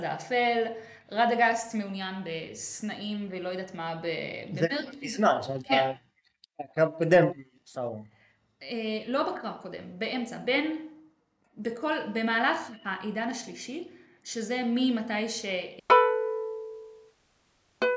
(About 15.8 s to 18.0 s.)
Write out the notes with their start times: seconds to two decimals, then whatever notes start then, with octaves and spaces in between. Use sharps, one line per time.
15.90 A4 B4 B5
17.82 B4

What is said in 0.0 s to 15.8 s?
האפל, רדגסט מעוניין בסנאים ולא יודעת מה, זה בזמן, כן. הקרב קודם. אה, לא בקרב קודם, באמצע, בין, בכל, במהלך העידן השלישי, שזה ממתי ש, אה,